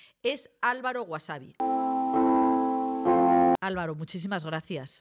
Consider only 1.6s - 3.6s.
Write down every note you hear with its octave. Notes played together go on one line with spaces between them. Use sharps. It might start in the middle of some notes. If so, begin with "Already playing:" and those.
Already playing: A3 C4 E4
A3 C4 E4
F3 A3 C4 F4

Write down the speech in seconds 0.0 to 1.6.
Es Álvaro Wasabi.